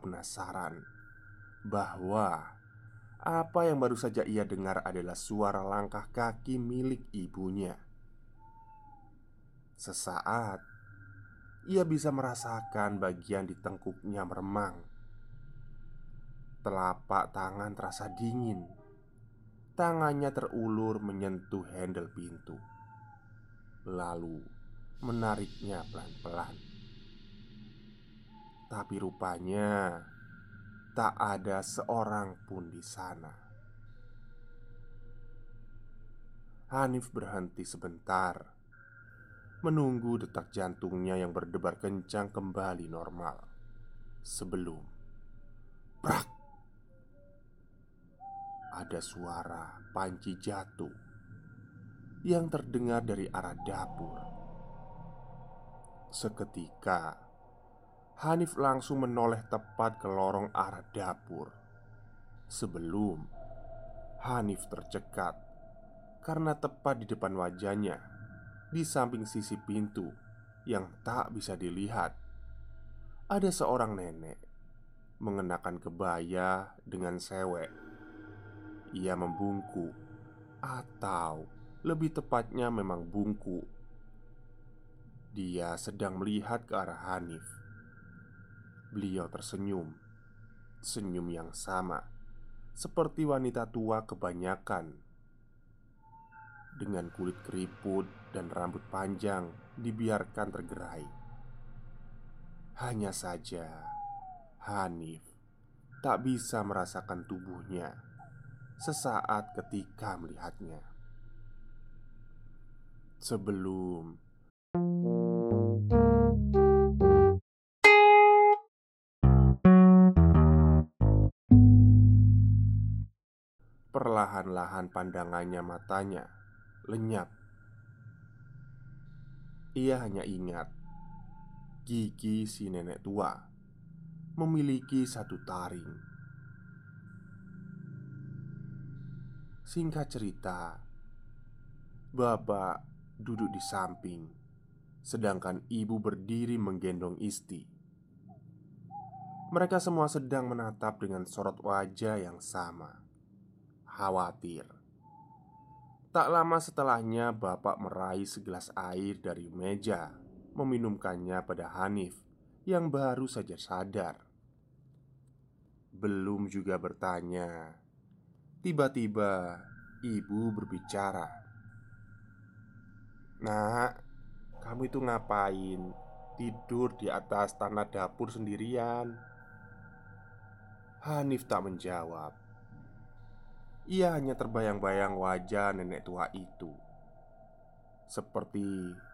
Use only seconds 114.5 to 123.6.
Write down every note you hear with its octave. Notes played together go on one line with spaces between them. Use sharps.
F3
A#2
G#2
C#2 G#3 A#3
G4
F#2 G4
G#4
C2
F#3
E2
D#2
G#1
G#1 G#2 B3